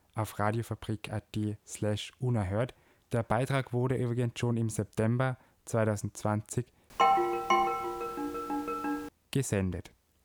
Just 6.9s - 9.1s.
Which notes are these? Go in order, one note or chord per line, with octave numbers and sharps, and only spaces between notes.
A#4 G5 C6
F4
A#4
F4 G5 C6
A#4
F4
A#4
D4
A#4
D4
A#4
D4